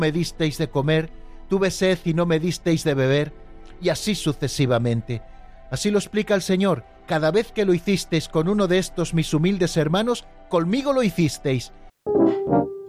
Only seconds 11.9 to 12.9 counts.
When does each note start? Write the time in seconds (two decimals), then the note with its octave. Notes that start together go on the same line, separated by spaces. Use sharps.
12.06 G#4
12.14 B2 G#3 C#4 E4 G4
12.46 D#2 C#3 F#3 A#3 D4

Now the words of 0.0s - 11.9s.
me disteis de comer, tuve sed y no me disteis de beber, y así sucesivamente. Así lo explica el Señor, cada vez que lo hicisteis con uno de estos mis humildes hermanos, conmigo lo hicisteis.